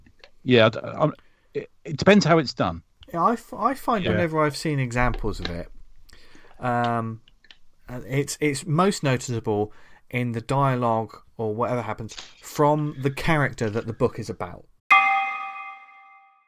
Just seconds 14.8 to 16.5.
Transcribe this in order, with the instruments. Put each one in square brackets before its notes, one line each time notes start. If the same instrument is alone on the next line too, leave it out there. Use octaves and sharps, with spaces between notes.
[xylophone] G5 D6 D#6 C7 D#7